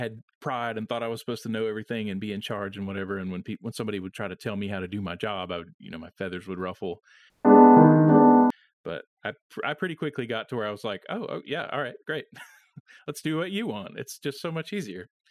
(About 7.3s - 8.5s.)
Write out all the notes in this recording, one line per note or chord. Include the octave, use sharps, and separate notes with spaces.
G#3 B3 D4
D#3
G#3 B3 D4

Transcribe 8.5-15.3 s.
But I I pretty quickly got to where I was like, oh, oh yeah, all right, great, let's do what you want. It's just so much easier.